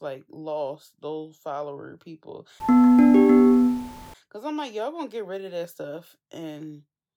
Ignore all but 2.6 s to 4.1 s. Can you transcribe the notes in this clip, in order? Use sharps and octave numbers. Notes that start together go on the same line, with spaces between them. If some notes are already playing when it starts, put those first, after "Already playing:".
Already playing: A5
B3
B3
D4
G4
B3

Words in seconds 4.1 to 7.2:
Cause I'm like, y'all gonna get rid of that stuff, and